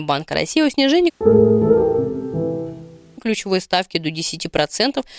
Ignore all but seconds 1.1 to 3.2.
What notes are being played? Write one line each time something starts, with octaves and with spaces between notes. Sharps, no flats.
A4
A2 G#4 A#4
E3 A4
A#4
G4 A4
C3
E3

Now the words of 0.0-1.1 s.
Банка России о снижении